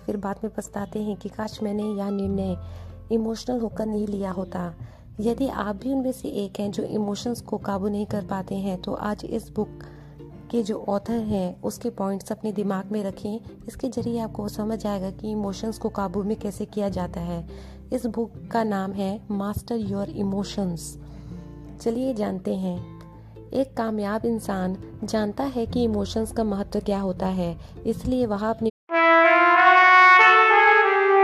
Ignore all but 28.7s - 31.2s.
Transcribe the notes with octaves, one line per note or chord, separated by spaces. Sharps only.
E4
F4
F#4
A4
G#4
G4